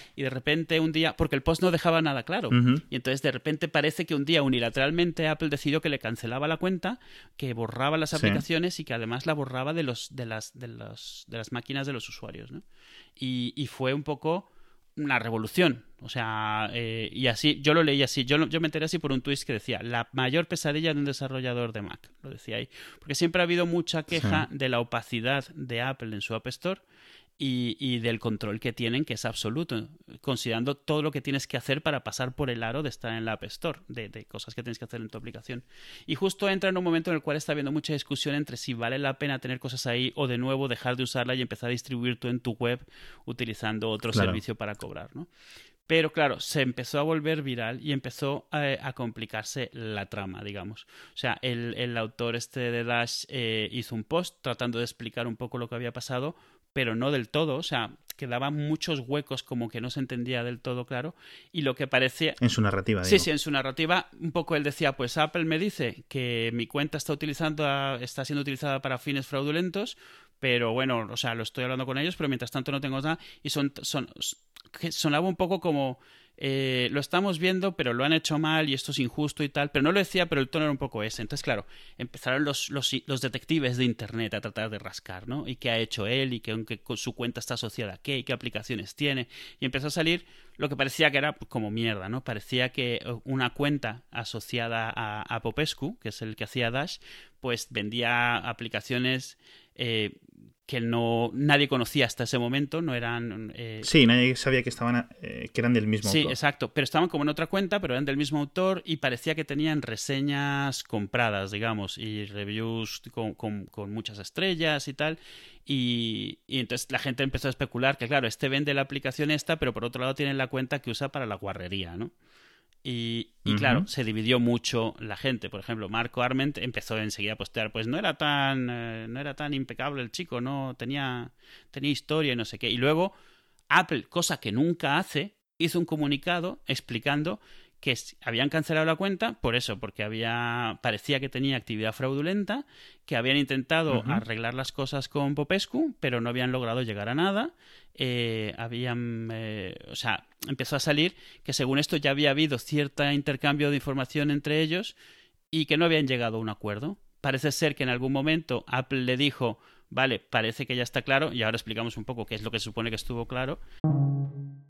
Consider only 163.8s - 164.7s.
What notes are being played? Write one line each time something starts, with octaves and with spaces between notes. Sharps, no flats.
D#3
C#3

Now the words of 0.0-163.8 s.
y de repente un día, porque el post no dejaba nada claro, y entonces de repente parece que un día unilateralmente Apple decidió que le cancelaba la cuenta, que borraba las aplicaciones y que además la borraba de los de las de los de las máquinas de los usuarios, ¿no? Y, y fue un poco una revolución. O sea, eh, y así, yo lo leí así, yo, yo me enteré así por un twist que decía, la mayor pesadilla de un desarrollador de Mac, lo decía ahí. Porque siempre ha habido mucha queja de la opacidad de Apple en su App Store y, del control que tienen, que es absoluto, considerando todo lo que tienes que hacer para pasar por el aro de estar en la App Store, de, cosas que tienes que hacer en tu aplicación. Y justo entra en un momento en el cual está habiendo mucha discusión entre si vale la pena tener cosas ahí o de nuevo dejar de usarla y empezar a distribuir tú en tu web utilizando otro servicio para cobrar, ¿no? Pero claro, se empezó a volver viral y empezó a, complicarse la trama, digamos. O sea, el, autor este de Dash eh, hizo un post tratando de explicar un poco lo que había pasado, pero no del todo, o sea, quedaban muchos huecos como que no se entendía del todo claro y lo que parecía en su narrativa sí sí en su narrativa un poco él decía pues Apple me dice que mi cuenta está utilizando está siendo utilizada para fines fraudulentos pero bueno o sea lo estoy hablando con ellos pero mientras tanto no tengo nada y son, son sonaba un poco como eh, lo estamos viendo, pero lo han hecho mal y esto es injusto y tal, pero no lo decía, pero el tono era un poco ese. Entonces, claro, empezaron los, los, detectives de Internet a tratar de rascar, ¿no? Y qué ha hecho él y que, su cuenta está asociada a qué y qué aplicaciones tiene. Y empezó a salir lo que parecía que era como mierda, ¿no? Parecía que eh, una cuenta asociada a, a Popescu, que es el que hacía Dash, pues vendía aplicaciones eh, que no nadie conocía hasta ese momento, no eran... Eh... Sí, nadie sabía que estaban eh, que eran del mismo autor. Sí, exacto, pero estaban como en otra cuenta, pero eran del mismo autor y parecía que tenían reseñas compradas, digamos, y reviews con, con, muchas estrellas y tal, y, y, entonces la gente empezó a especular que, claro, este vende la aplicación esta, pero por otro lado tiene la cuenta que usa para la guarrería, ¿no? Y, claro, se dividió mucho la gente. Por ejemplo, Marco Arment empezó enseguida a postear, pues no era tan, eh, no era tan impecable el chico, no tenía, tenía historia y no sé qué. Y luego Apple, cosa que nunca hace, hizo un comunicado explicando que habían cancelado la cuenta por eso, porque había parecía que tenía actividad fraudulenta, que habían intentado arreglar las cosas con Popescu, pero no habían logrado llegar a nada. Eh, habían, eh, o sea, empezó a salir que según esto ya había habido cierto intercambio de información entre ellos y que no habían llegado a un acuerdo. Parece ser que en algún momento Apple le dijo vale, parece que ya está claro, y ahora explicamos un poco qué es lo que se supone que estuvo claro,